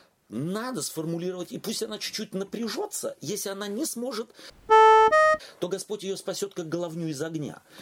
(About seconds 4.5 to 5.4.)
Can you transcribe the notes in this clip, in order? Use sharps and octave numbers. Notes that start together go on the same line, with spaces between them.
A4
D#5